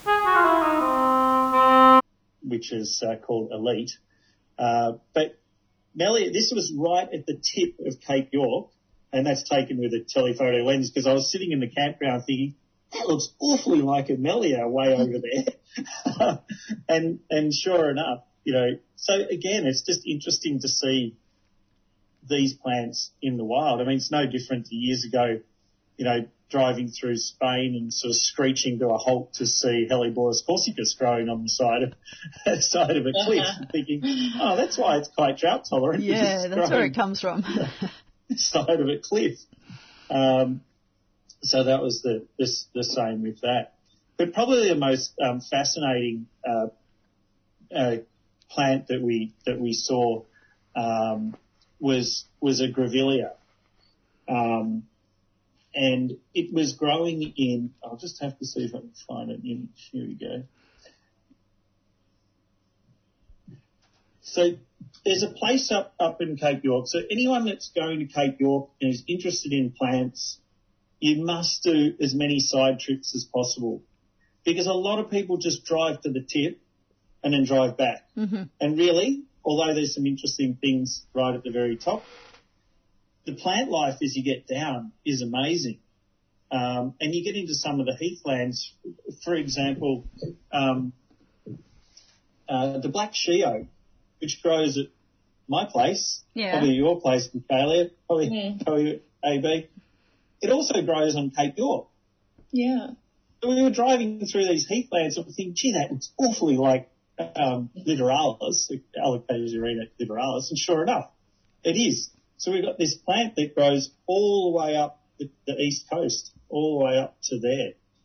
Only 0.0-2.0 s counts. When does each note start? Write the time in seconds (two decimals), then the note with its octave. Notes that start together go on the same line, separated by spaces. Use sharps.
0.07 G#4
0.26 F#4
0.35 F4
0.45 E4
0.62 D#4
0.81 C4
1.53 C4